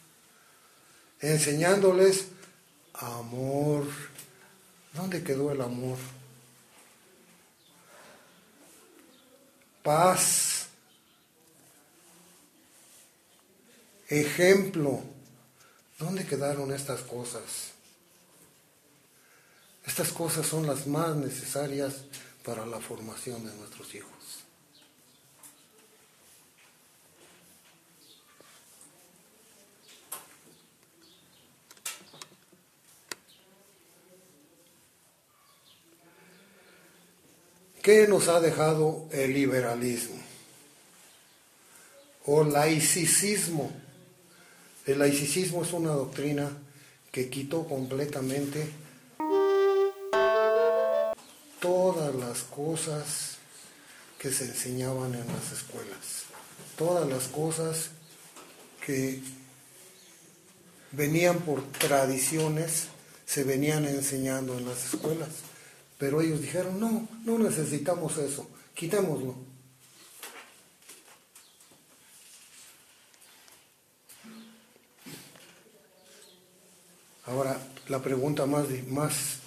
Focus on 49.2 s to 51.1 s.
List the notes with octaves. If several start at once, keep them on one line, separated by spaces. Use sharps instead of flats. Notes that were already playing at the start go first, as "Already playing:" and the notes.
Already playing: D#4
G4
A3 G4
A4
A#4
C5
D5